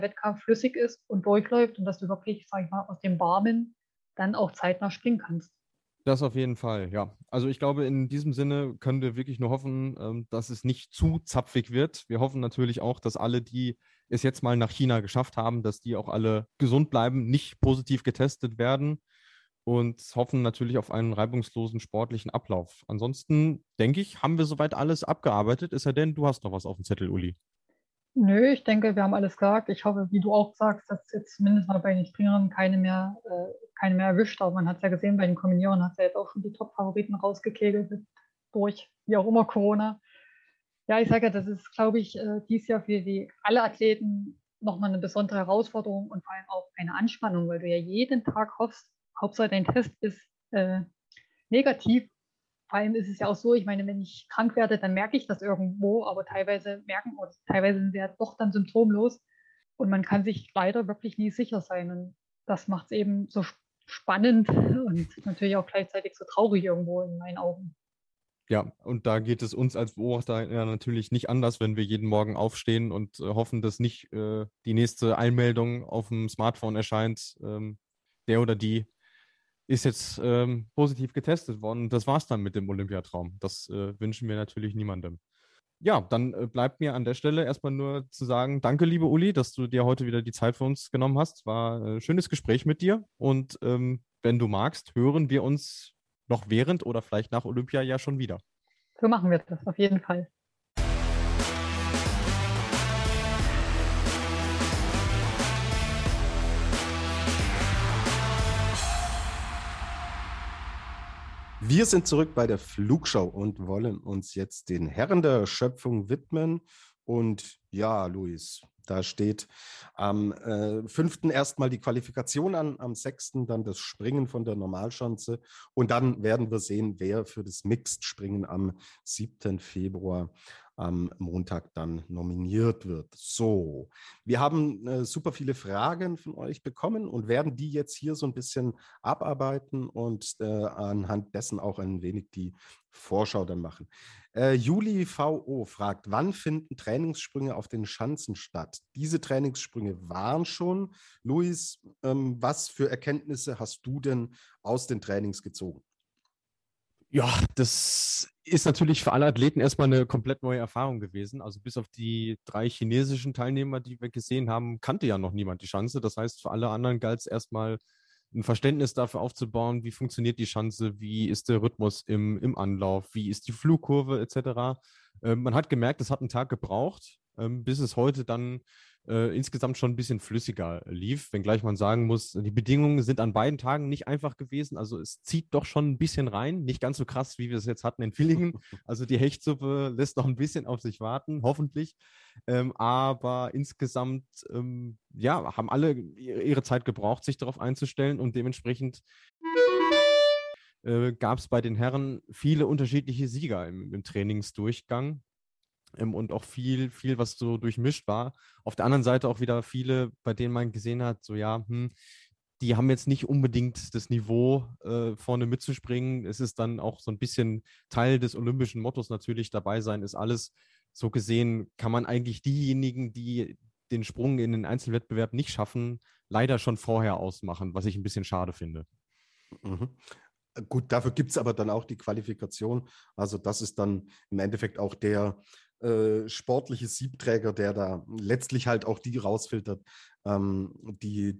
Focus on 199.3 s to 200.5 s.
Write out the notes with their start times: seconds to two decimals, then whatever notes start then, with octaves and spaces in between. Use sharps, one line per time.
199.44 E4
199.56 B4
199.67 F#4
199.79 E4
199.91 D5